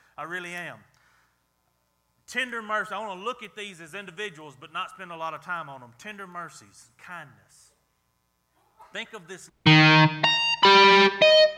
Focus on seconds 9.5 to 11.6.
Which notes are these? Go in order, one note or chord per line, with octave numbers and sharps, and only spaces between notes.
D#3
A#5
G4 B5
D#5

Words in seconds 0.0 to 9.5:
I really am. Tender mercy. I want to look at these as individuals, but not spend a lot of time on them. Tender mercies, kindness. Think of this